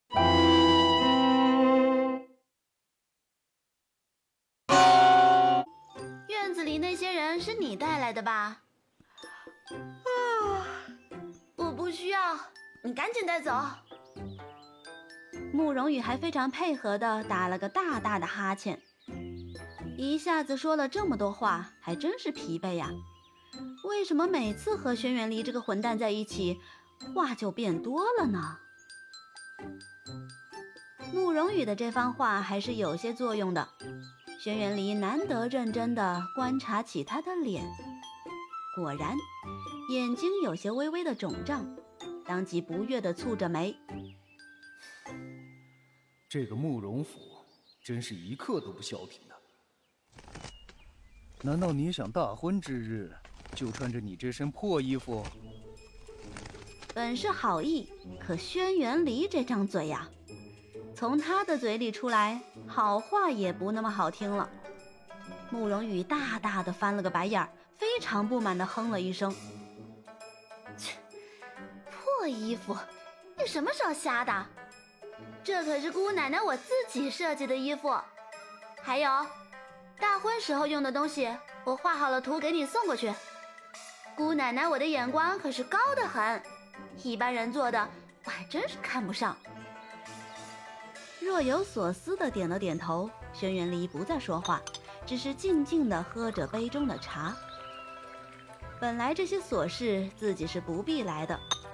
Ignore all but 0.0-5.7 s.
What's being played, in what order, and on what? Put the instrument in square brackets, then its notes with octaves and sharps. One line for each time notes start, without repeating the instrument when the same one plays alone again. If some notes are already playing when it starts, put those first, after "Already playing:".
[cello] F2 [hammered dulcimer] E3 G5 [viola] B5
[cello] C4
[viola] C5
[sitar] C3 C#4 F#4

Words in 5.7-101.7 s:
院子里那些人是你带来的吧？啊，我不需要，你赶紧带走。慕容羽还非常配合的打了个大大的哈欠，一下子说了这么多话，还真是疲惫呀。为什么每次和轩辕离这个混蛋在一起，话就变多了呢？慕容羽的这番话还是有些作用的。轩辕离难得认真地观察起他的脸，果然，眼睛有些微微的肿胀，当即不悦地蹙着眉。这个慕容府真是一刻都不消停的。难道你想大婚之日就穿着你这身破衣服？本是好意，可轩辕离这张嘴呀！从他的嘴里出来，好话也不那么好听了。慕容羽大大的翻了个白眼儿，非常不满的哼了一声：“切，破衣服，你什么时候瞎的？这可是姑奶奶我自己设计的衣服。还有，大婚时候用的东西，我画好了图给你送过去。姑奶奶我的眼光可是高得很，一般人做的我还真是看不上。”若有所思的点了点头，轩辕离不再说话，只是静静的喝着杯中的茶。本来这些琐事自己是不必来的，